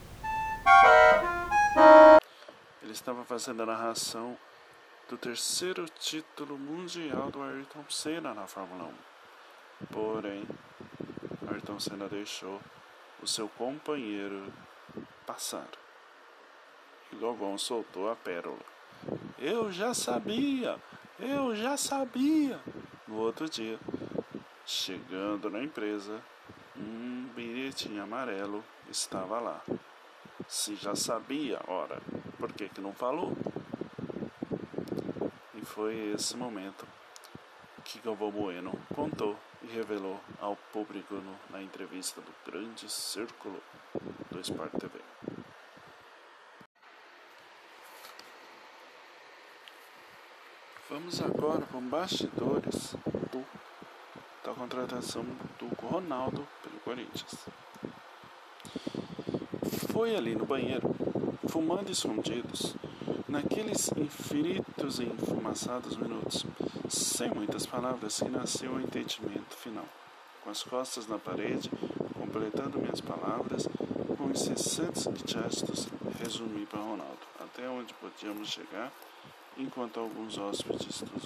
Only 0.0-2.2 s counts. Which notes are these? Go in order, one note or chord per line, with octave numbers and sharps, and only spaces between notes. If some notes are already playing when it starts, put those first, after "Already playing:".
A5
F5 G5 C#6
A#4 C5 D#5 E5 F#5 B5
F4
G#5
C#4 D#4 E4 D#5